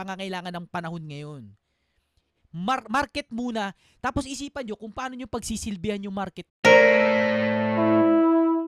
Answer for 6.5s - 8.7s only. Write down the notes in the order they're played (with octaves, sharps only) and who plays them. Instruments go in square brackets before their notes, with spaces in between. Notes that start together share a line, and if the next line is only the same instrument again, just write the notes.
[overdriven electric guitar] A2 [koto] A#4 [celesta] C5 D5
[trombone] E4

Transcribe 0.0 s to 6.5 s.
pangangailangan ng panahon ngayon. Mar- market muna, tapos isipan nyo kung paano nyo pagsisilbihan yung market